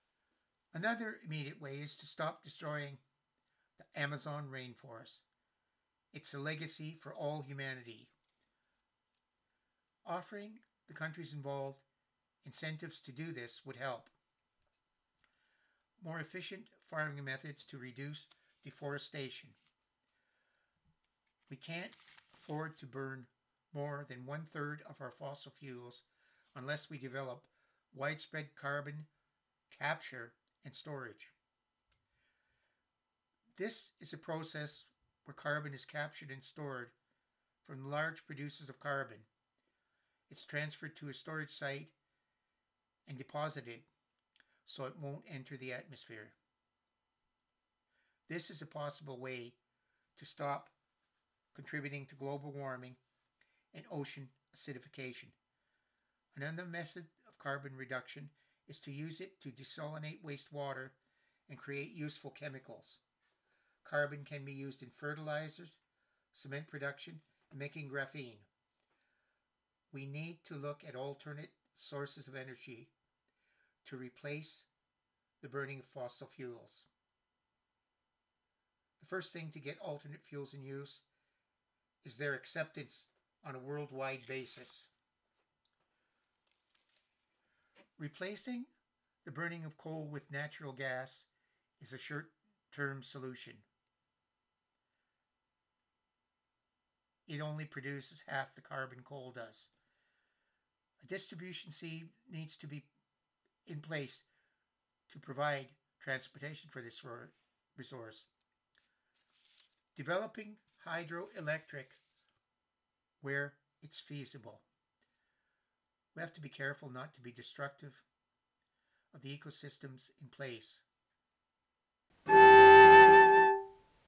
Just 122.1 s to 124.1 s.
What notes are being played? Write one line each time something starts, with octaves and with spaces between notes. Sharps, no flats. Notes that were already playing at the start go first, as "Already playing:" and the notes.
G4 A5